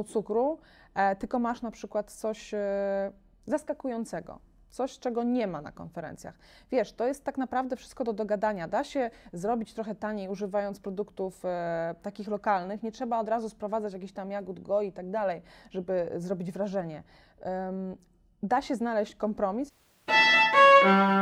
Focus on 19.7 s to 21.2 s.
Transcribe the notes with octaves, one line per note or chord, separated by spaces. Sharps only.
E5 A5
C#5
G3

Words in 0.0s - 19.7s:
cukru, e, tylko masz na przykład coś e, zaskakującego. Coś, czego nie ma na konferencjach. Wiesz, to jest tak naprawdę wszystko do dogadania. Da się zrobić trochę taniej, używając produktów e, takich lokalnych. Nie trzeba od razu sprowadzać jakichś tam jagód goi i tak dalej, żeby zrobić wrażenie. Em, da się znaleźć kompromis,